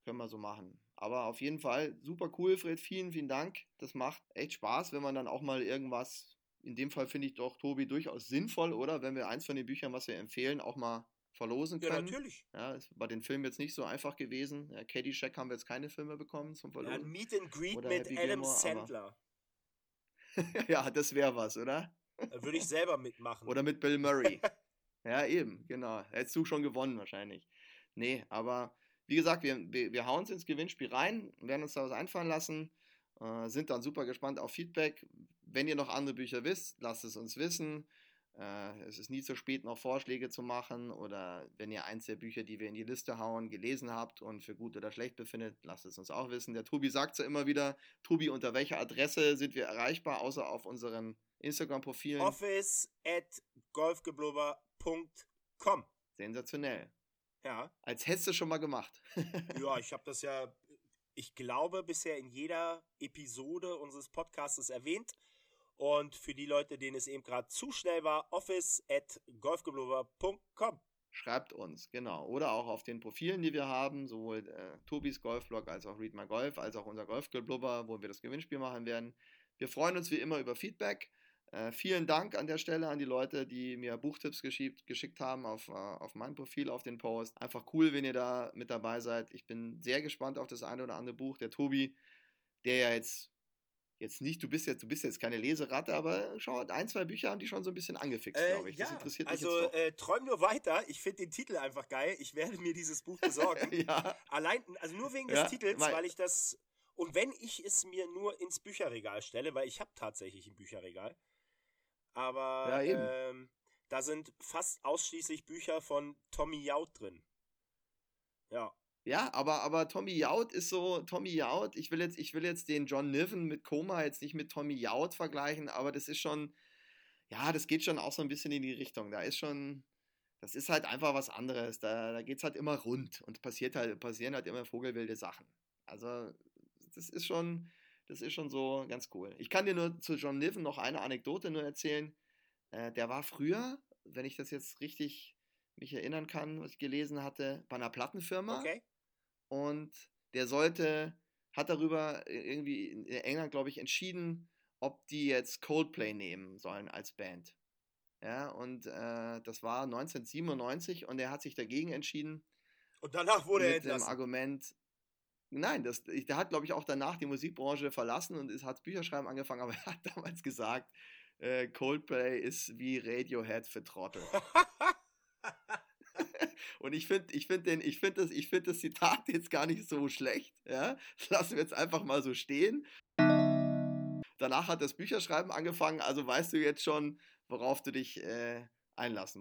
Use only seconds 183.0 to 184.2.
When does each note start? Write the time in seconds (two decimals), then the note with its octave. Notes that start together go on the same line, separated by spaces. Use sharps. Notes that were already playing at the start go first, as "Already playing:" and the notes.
183.19 D3 F#3 B3 D#4 E5
183.30 D#5
183.39 E5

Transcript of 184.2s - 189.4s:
Danach hat das Bücherschreiben angefangen, also weißt du jetzt schon, worauf du dich äh, einlassen